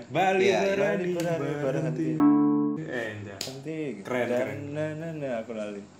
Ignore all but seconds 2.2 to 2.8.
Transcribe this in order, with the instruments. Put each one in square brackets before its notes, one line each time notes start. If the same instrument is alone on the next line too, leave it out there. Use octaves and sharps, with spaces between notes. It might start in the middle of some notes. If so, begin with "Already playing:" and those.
Already playing: [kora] D3 A3 E4